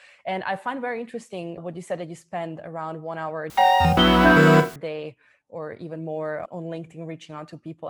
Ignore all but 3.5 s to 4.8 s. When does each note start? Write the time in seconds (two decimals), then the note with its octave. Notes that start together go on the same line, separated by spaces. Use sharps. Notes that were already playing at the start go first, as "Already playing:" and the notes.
3.57 C#5 F#5 G5 A#5
3.80 E2 E3
3.97 A#1 F#3 B3 D4 E4 G7
4.23 D4 E5 G6
4.36 D#3 A#4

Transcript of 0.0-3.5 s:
and i find very interesting what you said that you spend around one hour a